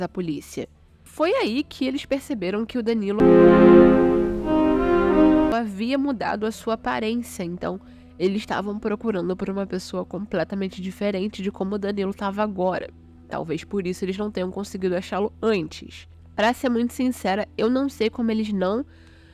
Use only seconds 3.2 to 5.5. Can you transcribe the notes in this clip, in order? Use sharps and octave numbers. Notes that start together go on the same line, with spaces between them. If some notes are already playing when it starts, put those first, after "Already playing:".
Already playing: F3 G#3 C4
F4
G3 C4 D#4
F4
D#4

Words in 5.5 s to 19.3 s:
havia mudado a sua aparência, então eles estavam procurando por uma pessoa completamente diferente de como o Danilo estava agora. Talvez por isso eles não tenham conseguido achá-lo antes. Para ser muito sincera, eu não sei como eles não